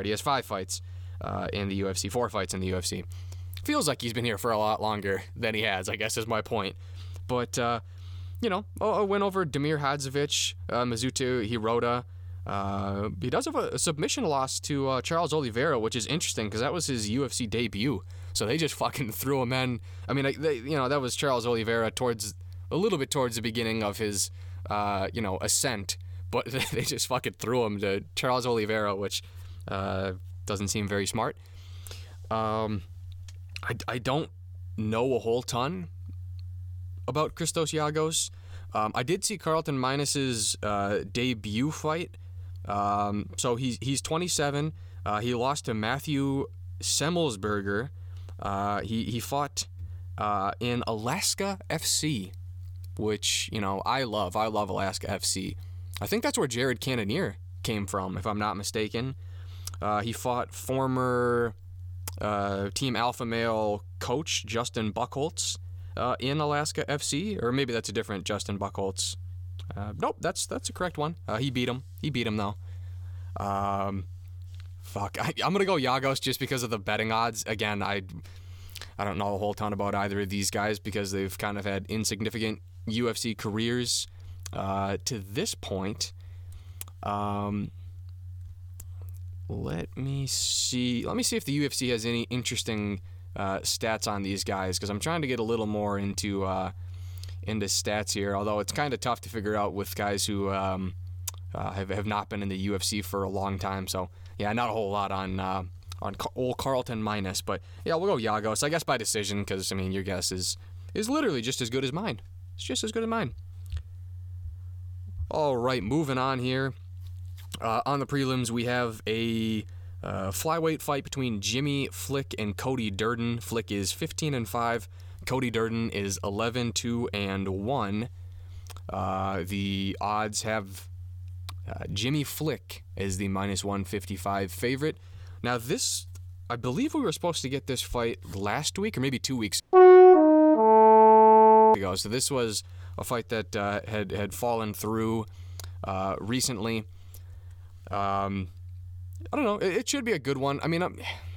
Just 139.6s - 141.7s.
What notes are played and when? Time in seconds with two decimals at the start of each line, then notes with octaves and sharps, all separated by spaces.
139.73 F#4
140.15 D#4
140.56 A3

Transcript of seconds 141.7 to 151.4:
ago. So, this was a fight that uh, had, had fallen through uh, recently. Um, I don't know. It, it, should be a good one. I mean, I'm,